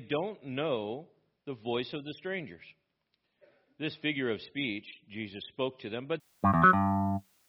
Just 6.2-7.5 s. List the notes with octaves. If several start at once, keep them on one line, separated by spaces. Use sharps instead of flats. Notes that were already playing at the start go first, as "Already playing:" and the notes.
G2
E2
F#3
G2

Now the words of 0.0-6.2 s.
don't know the voice of the strangers. This figure of speech, Jesus spoke to them, but